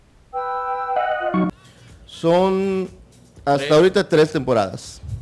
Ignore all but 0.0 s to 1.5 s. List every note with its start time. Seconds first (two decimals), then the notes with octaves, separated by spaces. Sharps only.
0.33 B4 G5 E6
0.96 D#5 F#5
1.21 F4
1.34 F#3 D#4 C#6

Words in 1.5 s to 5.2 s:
Son hasta Tres. ahorita tres temporadas.